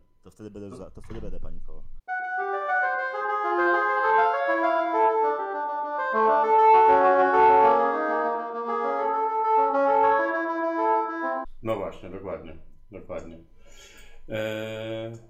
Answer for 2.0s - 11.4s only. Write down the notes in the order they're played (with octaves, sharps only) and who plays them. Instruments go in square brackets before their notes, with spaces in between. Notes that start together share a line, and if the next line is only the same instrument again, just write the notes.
[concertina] F#5
F#5
G4
D5
F#5
C5
C5
G#4
G#4
F4
C5
G#4
C5
A4
F5
C#5
E4
F5
E4
A4
A4
D4
G4
D4
D4
D4
C5
A3
D4
A4
A4
F#4
C#4
F#4
F#4
A4
C#4
A#3
G#4
D#4
A#3
A#3
A#3
A#3
G#4
C#4
A4
A4
A4
A4
C#4
C#4
A4
C#5
E4
E4
E4
E4
A4
E4
E4
C4